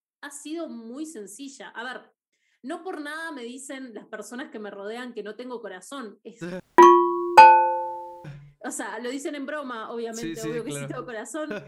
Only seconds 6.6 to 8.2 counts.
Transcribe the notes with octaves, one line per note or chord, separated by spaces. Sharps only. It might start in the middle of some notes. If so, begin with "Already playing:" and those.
F4 C#6
C5 A5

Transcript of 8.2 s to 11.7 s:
o sea, lo dicen en broma, obviamente, obvio que sí tengo corazón,